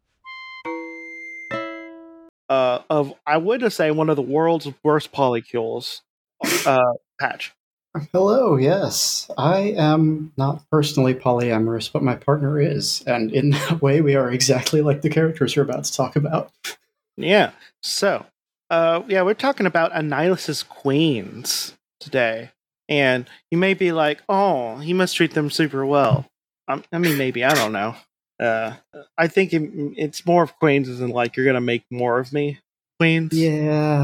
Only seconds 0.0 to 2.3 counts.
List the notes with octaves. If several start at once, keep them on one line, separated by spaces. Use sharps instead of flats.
C6
E4 B4 A#5 C7
E4 C#5 E5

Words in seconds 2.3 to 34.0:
uh, of, I would say, one of the world's worst polycules, uh, Patch. Hello, yes. I am not personally polyamorous, but my partner is. And in that way, we are exactly like the characters we're about to talk about. Yeah. So, uh, yeah, we're talking about Annihilus' queens today. And you may be like, oh, he must treat them super well. Um, I mean, maybe, I don't know. Uh, I think it, it's more of queens in like, you're going to make more of me queens. Yeah.